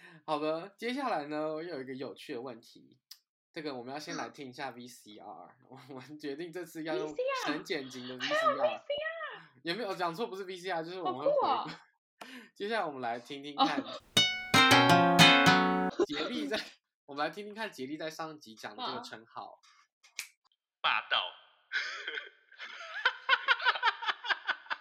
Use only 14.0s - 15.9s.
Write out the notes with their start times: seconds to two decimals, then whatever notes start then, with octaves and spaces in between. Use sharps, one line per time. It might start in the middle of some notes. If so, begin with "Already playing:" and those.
14.17 F#5
14.54 C4 A#4 C5
14.71 B2 C#4 G5
14.89 F3
15.19 B3 C#4 A4 B4 C5
15.46 F#3 B3